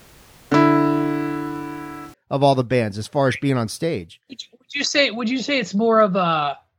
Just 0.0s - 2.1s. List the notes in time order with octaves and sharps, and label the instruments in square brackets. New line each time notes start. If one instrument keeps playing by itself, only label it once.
[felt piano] D3 E4